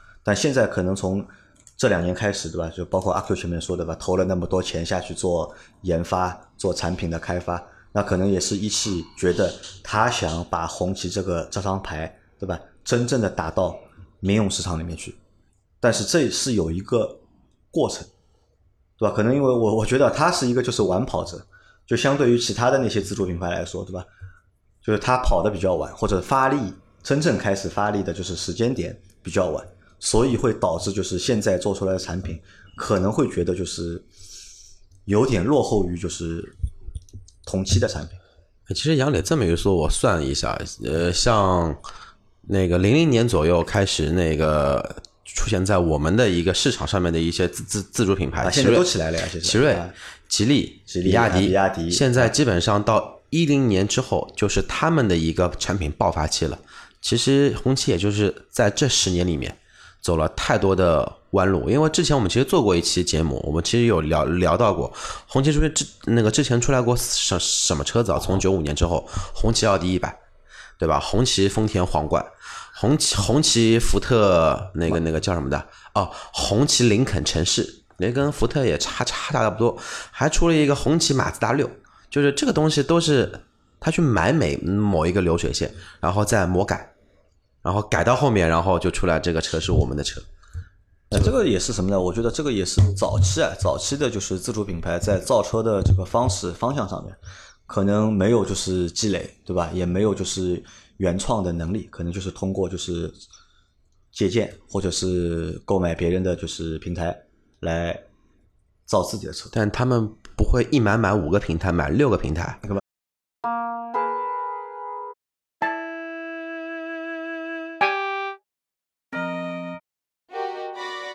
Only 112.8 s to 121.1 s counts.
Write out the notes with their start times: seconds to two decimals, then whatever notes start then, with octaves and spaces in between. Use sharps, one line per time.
113.44 A#3
113.94 G#4 A#4 B4 A5
115.62 E4 A5
117.81 G4 G#5
119.13 F3 C4 A#4 D#5
120.31 F#4 G4 A#4 D#5
120.76 F#4 D5 B5 D6 A#6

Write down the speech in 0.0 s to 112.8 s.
但现在可能从这两年开始，对吧？就包括阿 Q 前面说的吧，投了那么多钱下去做研发、做产品的开发，那可能也是一汽觉得他想把红旗这个这张牌，对吧？真正的打到民用市场里面去。但是这是有一个过程。对吧？可能因为我我觉得他是一个就是晚跑者，就相对于其他的那些自主品牌来说，对吧？就是他跑的比较晚，或者发力真正开始发力的就是时间点比较晚，所以会导致就是现在做出来的产品可能会觉得就是有点落后于就是同期的产品。其实杨磊这么一说，我算了一下，呃，像那个零零年左右开始那个。出现在我们的一个市场上面的一些自自自主品牌，现在都起来了呀，奇瑞、吉利、比亚迪、比亚迪，现在基本上到一零年之后，就是他们的一个产品爆发期了。其实红旗也就是在这十年里面走了太多的弯路，因为之前我们其实做过一期节目，我们其实有聊聊到过红旗出现之那个之前出来过什什么车子啊？从九五年之后，红旗奥迪一百，对吧？红旗丰田皇冠。红旗红旗福特那个那个叫什么的哦，红旗林肯城市，那跟福特也差差差不多，还出了一个红旗马自达六，就是这个东西都是他去买每某一个流水线，然后再魔改，然后改到后面，然后就出来这个车是我们的车。那这个也是什么呢？我觉得这个也是早期啊，早期的就是自主品牌在造车的这个方式方向上面，可能没有就是积累，对吧？也没有就是。原创的能力可能就是通过就是借鉴或者是购买别人的就是平台来造自己的车，但他们不会一买买五个平台，买六个平台，